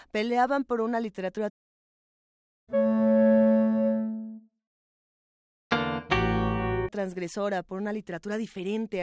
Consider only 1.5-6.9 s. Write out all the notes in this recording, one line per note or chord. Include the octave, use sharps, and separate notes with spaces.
A3 C#5
E2 D3 A#3
A1 F#3 F#4 G4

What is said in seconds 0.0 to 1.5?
peleaban por una literatura